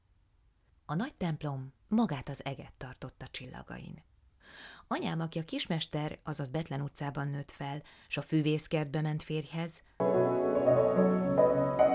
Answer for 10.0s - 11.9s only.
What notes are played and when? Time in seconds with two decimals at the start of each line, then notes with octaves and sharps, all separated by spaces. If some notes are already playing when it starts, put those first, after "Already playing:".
Already playing: B2 F#3 G#4 A4 B4 C#5 E5 G#5
10.13 B2 F#4 A4
10.42 A3
10.55 C#5
10.66 B2 D#5
10.76 A4 C#5
10.96 F#3 A4 C#5
11.24 C#2
11.37 B4 D#5
11.51 C#3
11.79 D#5 F#5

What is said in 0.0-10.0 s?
A nagy templom magát az eget tartotta csillagain. Anyám, aki a kismester, azaz Betlen utcában nőtt fel, s a fűvészkertbe ment férjhez,